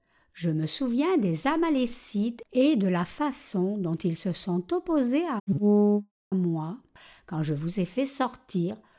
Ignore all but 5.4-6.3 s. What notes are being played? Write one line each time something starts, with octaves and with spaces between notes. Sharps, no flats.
G3
C#3
G#3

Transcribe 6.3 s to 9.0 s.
moi quand je vous ai fait sortir,